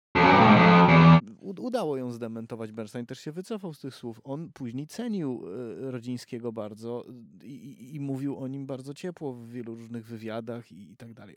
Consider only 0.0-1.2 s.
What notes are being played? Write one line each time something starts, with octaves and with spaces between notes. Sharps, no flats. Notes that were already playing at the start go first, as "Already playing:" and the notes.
F2
F#2
G2
A2
G#2
F2
E2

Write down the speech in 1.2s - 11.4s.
udało ją zdementować. Bernstein też się wycofał z tych słów. On później cenił y, Rodzińskiego bardzo i, i mówił o nim bardzo ciepło w wielu różnych wywiadach i, i tak dalej.